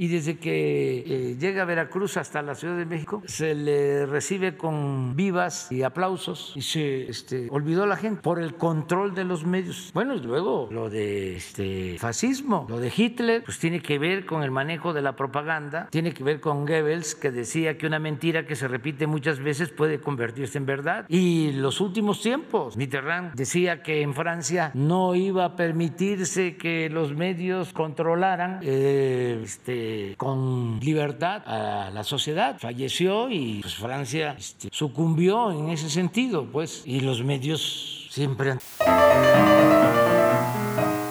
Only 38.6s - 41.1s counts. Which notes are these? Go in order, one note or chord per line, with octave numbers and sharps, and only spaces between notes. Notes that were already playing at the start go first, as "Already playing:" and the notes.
D#5
F2 E5
D5
C3 D#5
D5
G#2 D#5
D5
D#3 D#5
E5
A#2
D5
F3 D5
E5
B2
G#3
G#2 D#5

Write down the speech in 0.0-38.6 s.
Y desde que eh, llega a Veracruz hasta la Ciudad de México, se le recibe con vivas y aplausos y se este, olvidó la gente por el control de los medios. Bueno, y luego lo de este, fascismo, lo de Hitler, pues tiene que ver con el manejo de la propaganda, tiene que ver con Goebbels, que decía que una mentira que se repite muchas veces puede convertirse en verdad. Y los últimos tiempos, Mitterrand decía que en Francia no iba a permitirse que los medios controlaran eh, este, con libertad a la sociedad. Falleció y pues, Francia este, sucumbió en ese sentido, pues, y los medios siempre han